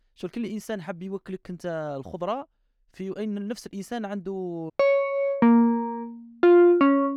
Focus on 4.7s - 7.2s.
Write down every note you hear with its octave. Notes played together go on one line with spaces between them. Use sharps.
C#5
A#3
F4
C#4